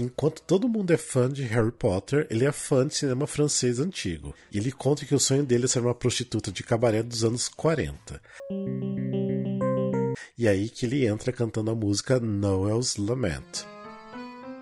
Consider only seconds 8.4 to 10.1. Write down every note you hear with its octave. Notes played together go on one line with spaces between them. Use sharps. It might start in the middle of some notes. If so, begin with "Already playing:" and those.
Already playing: C#5
G3
C3
G3
C3
G3
C3
G3
C3 C5
G3
C3 A#4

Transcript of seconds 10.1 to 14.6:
E aí que ele entra cantando a música Noel's Lament.